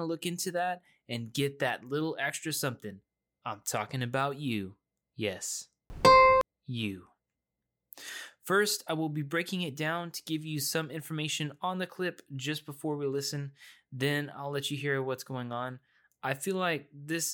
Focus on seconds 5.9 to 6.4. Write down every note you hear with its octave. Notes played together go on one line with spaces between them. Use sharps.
C5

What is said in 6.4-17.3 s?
you. First, I will be breaking it down to give you some information on the clip just before we listen. Then I'll let you hear what's going on. I feel like this